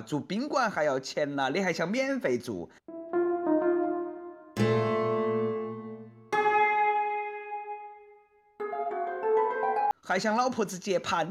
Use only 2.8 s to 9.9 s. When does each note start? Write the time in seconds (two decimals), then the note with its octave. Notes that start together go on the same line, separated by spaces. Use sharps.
2.88 E4
3.13 F4
3.47 D#4
3.62 F4
4.57 A#2 A3
6.32 G#4
8.60 G#4
8.72 F5
8.91 F#4
9.07 C5
9.23 A4
9.37 B4
9.50 C5
9.63 G5
9.76 G#5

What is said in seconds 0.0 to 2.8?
住宾馆还要钱呐？你还想免费住？